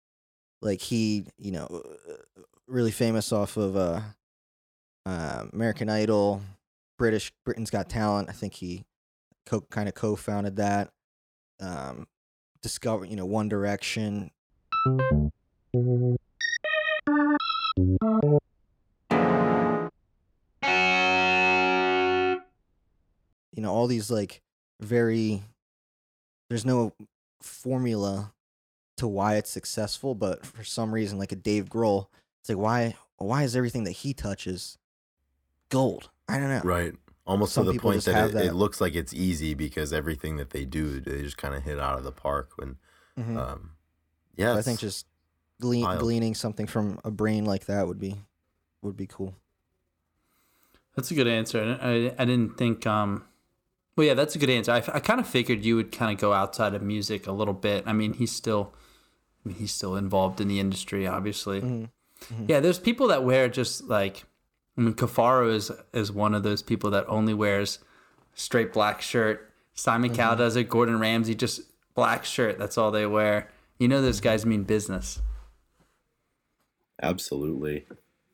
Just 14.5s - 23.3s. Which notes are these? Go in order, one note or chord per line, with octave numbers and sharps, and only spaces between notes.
E6
C3
C5
D2
B2
A#6
D#5
D4
E6
F#2
A3
D3
F#2 A#2 D3 E3 F3 G#3
C#4 F#4